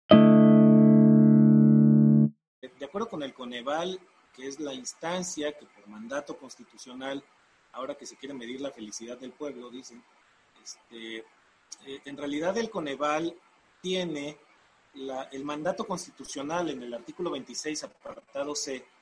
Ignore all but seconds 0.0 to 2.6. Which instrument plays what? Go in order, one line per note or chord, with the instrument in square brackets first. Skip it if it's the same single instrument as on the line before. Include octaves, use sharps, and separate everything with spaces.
[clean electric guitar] D3 A3 E4 D#5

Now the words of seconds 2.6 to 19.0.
Eh, de acuerdo con el Coneval, que es la instancia que por mandato constitucional, ahora que se quiere medir la felicidad del pueblo, dicen, este, eh, en realidad el Coneval tiene el mandato constitucional en el artículo 26, apartado C,